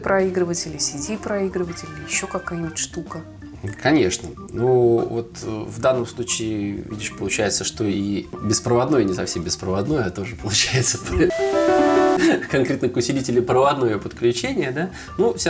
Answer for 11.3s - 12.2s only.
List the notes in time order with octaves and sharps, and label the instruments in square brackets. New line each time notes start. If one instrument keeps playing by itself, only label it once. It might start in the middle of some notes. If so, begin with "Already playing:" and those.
Already playing: [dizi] E5
[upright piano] G4
[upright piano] E4 [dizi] D5
[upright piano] F#4
D4
E4
F#4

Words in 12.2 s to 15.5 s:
конкретно к усилителю проводное подключение, да. Ну, все